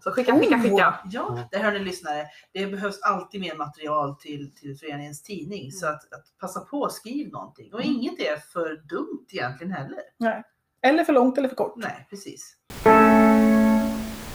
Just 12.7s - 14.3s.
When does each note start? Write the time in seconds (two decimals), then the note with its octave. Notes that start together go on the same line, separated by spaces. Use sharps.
12.86 A3 C#4 A4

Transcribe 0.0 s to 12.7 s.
Så skicka, skicka, skicka. Ja, Ja. det hör ni lyssnare. Det behövs alltid mer material till, till föreningens tidning. Så att, att passa på skriv någonting. Och inget är för dumt egentligen heller. Nej. Eller för långt eller för kort Nej, precis.